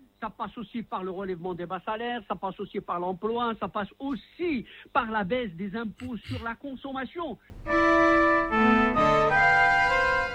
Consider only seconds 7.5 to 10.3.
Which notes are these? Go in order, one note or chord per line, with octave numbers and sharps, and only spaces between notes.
E4 D5
A3 B3 A4
D3 A4 D#5
B4 F5 G5
C5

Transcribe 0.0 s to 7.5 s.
ça passe aussi par le relèvement des bas salaires, ça passe aussi par l'emploi, ça passe aussi par la baisse des impôts sur la consommation.